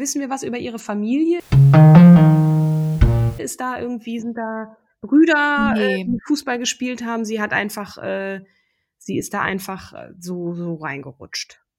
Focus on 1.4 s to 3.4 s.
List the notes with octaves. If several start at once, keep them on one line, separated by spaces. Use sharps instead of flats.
C#3
D#3
F3
D#3
A#2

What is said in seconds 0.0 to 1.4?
Wissen wir was über ihre Familie?